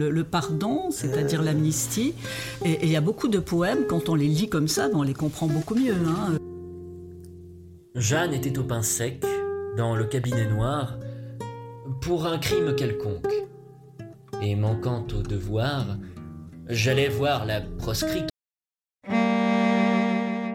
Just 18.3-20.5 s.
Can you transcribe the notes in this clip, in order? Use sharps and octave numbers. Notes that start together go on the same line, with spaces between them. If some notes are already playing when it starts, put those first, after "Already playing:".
G3 A#3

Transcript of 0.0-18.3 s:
le, pardon, c'est-à-dire l'amnistie. Et il y a beaucoup de poèmes, quand on les lit comme ça, on les comprend beaucoup mieux. Hein. Jeanne était au pain sec, dans le cabinet noir, pour un crime quelconque. Et manquant au devoir, j'allais voir la proscrite